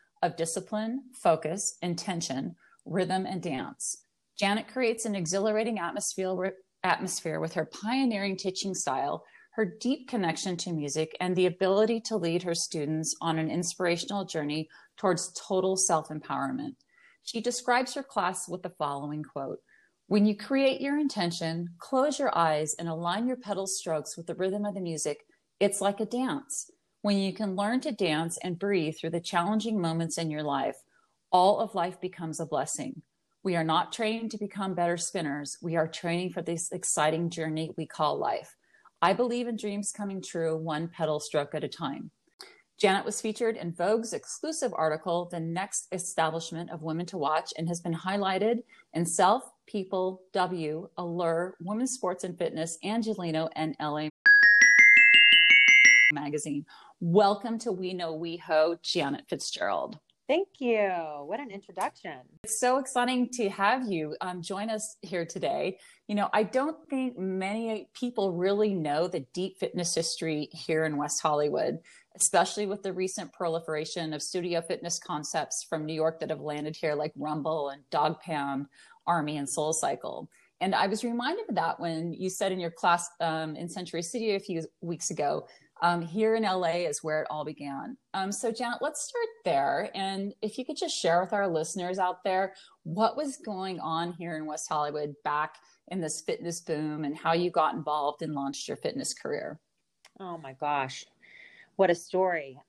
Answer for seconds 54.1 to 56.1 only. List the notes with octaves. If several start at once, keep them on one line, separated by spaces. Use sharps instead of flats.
G#6
A#6
B6
C7
E7
F7
F#7
C#7
C7
B6